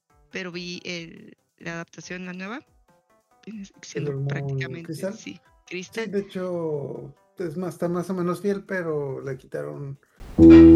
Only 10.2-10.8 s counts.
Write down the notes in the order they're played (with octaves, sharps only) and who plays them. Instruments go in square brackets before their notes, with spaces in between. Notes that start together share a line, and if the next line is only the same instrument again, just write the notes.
[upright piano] E2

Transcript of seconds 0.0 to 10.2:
pero vi el, la adaptación, la nueva, siendo prácticamente sí. de hecho, es más, está más o menos fiel, pero le quitaron,